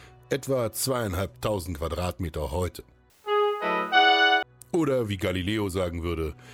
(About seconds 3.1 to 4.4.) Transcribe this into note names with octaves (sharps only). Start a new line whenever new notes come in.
G#4
F#3 A3 E4 A4 B4 D#5
E4 G#4 D5 F#5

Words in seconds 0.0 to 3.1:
etwa zweieinhalbtausend Quadratmeter heute.